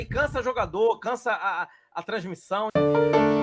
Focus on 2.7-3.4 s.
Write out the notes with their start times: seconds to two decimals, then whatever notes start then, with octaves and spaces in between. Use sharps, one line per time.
2.75 D3 D5
2.95 A#4
3.13 A3 D4 A4